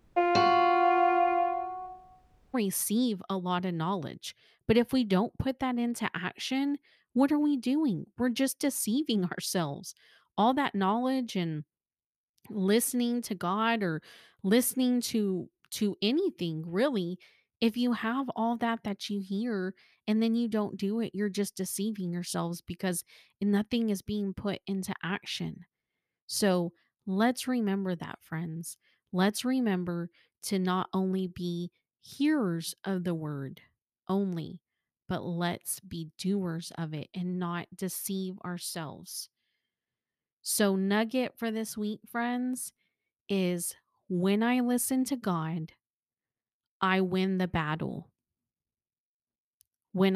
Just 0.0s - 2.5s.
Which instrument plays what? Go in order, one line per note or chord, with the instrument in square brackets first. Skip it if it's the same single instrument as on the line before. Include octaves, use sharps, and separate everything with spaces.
[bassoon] F4
[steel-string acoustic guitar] F#4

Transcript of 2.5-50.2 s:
receive a lot of knowledge. But if we don't put that into action, what are we doing? We're just deceiving ourselves. All that knowledge and listening to God or listening to to anything really. If you have all that that you hear and then you don't do it you're just deceiving yourselves because nothing is being put into action. So let's remember that friends. Let's remember to not only be hearers of the word only but let's be doers of it and not deceive ourselves so, nugget for this week, friends, is when I listen to God, I win the battle. When